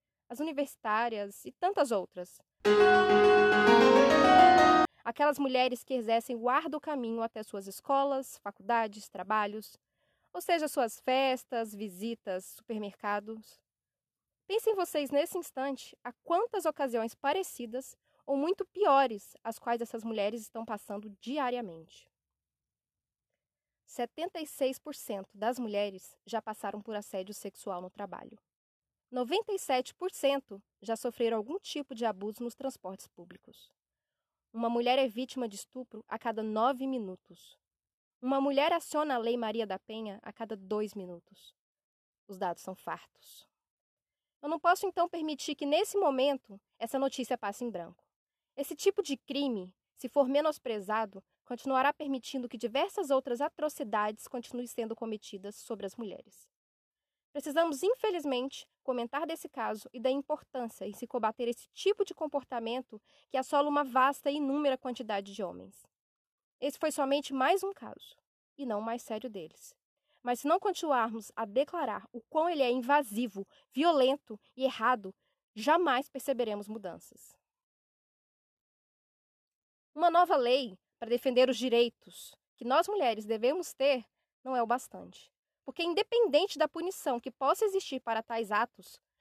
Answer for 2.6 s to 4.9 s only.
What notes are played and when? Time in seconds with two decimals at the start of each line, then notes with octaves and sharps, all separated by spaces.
2.65 G#3 G#4
2.80 F#4
2.94 F#4
3.09 G#3 G#4
3.24 F#4
3.38 F#4
3.52 G#3 G#4
3.67 A#3 A#4
3.81 C4 C5
3.96 C#4 C#5
4.10 D#4 D#5
4.24 F#4 F#5
4.38 F4 F5
4.58 D#4 D#5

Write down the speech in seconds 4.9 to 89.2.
aquelas mulheres que exercem o árduo caminho até suas escolas, faculdades, trabalhos, ou seja, suas festas, visitas, supermercados, Pensem vocês nesse instante a quantas ocasiões parecidas ou muito piores as quais essas mulheres estão passando diariamente. 76% das mulheres já passaram por assédio sexual no trabalho. 97% já sofreram algum tipo de abuso nos transportes públicos. Uma mulher é vítima de estupro a cada nove minutos. Uma mulher aciona a Lei Maria da Penha a cada dois minutos. Os dados são fartos. Eu não posso então permitir que nesse momento essa notícia passe em branco. Esse tipo de crime, se for menosprezado, continuará permitindo que diversas outras atrocidades continuem sendo cometidas sobre as mulheres. Precisamos, infelizmente, comentar desse caso e da importância em se combater esse tipo de comportamento que assola uma vasta e inúmera quantidade de homens. Esse foi somente mais um caso, e não o mais sério deles. Mas se não continuarmos a declarar o quão ele é invasivo, violento e errado, jamais perceberemos mudanças. Uma nova lei para defender os direitos que nós mulheres devemos ter não é o bastante. Porque, independente da punição que possa existir para tais atos,